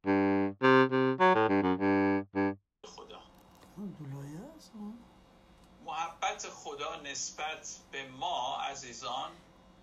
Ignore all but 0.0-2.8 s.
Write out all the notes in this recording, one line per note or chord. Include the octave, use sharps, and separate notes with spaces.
G2
C3
C3
F#3
A2
G2
F#2
G2
G2